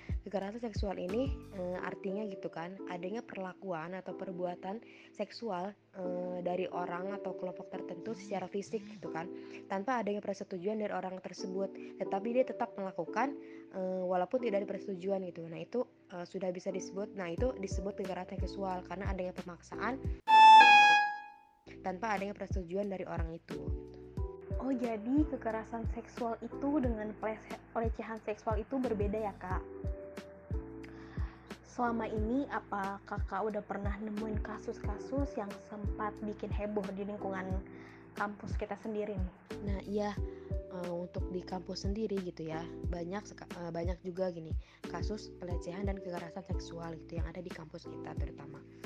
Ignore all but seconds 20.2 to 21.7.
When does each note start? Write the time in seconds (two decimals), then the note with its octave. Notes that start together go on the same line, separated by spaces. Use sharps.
20.30 A5
20.60 G#5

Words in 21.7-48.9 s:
tanpa adanya persetujuan dari orang itu. Oh jadi kekerasan seksual itu dengan pelecehan seksual itu berbeda ya kak? Selama ini apa kakak udah pernah nemuin kasus-kasus yang sempat bikin heboh di lingkungan kampus kita sendiri nih? Nah iya uh, untuk di kampus sendiri gitu ya banyak uh, banyak juga gini kasus pelecehan dan kekerasan seksual gitu yang ada di kampus kita terutama.